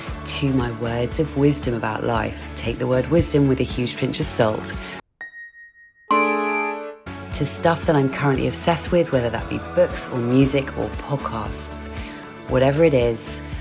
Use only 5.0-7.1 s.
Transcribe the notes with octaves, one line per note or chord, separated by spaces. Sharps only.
A#6
A3 D4 G#4 A4 C6 D7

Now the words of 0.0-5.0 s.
to my words of wisdom about life. Take the word wisdom with a huge pinch of salt.